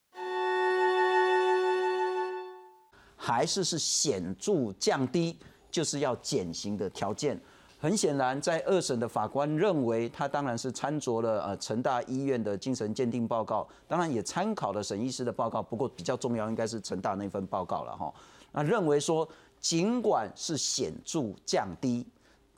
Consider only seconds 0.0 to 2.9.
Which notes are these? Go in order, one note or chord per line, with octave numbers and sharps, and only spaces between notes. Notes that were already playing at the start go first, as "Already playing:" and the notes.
F#4 A5